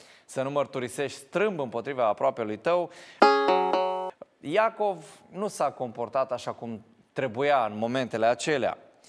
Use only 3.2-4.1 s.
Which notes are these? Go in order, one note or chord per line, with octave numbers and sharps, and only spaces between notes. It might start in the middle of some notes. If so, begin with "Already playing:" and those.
C#4 G#4
F#3
F#3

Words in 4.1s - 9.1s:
Iacov nu s-a comportat așa cum trebuia în momentele acelea.